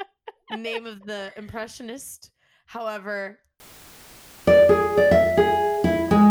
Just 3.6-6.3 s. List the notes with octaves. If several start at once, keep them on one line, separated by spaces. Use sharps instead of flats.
D5
G#4
D5
E5
G#4
E4
G#3